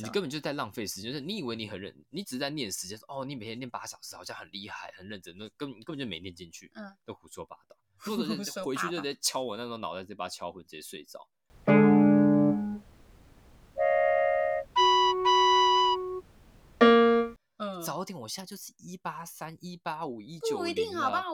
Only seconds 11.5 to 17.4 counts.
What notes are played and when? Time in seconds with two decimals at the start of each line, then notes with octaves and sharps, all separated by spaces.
11.67 G#2 D3 G#3 G#4
13.77 C#5 D#5 F5
14.76 F#4 B5
15.25 B5
16.81 A#3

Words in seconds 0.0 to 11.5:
你根本就在浪费时间，就是你以为你很认，你只是在念时间，说哦，你每天念八小时，好像很厉害、很认真，那根本根本就没念进去，嗯，都胡说八道。或者是 回去就直接敲我那种脑袋，直接把它敲昏，直接睡着。